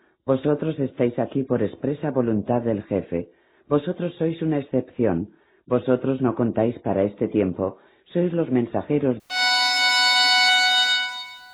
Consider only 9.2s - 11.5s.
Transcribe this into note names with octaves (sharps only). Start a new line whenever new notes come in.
F#5 B5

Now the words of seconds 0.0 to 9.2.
Vosotros estáis aquí por expresa voluntad del jefe. Vosotros sois una excepción. Vosotros no contáis para este tiempo. Sois los mensajeros